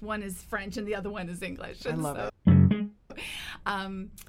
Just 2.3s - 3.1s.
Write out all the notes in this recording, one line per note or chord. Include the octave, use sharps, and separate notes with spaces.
F#2 C#3 G#3
G#3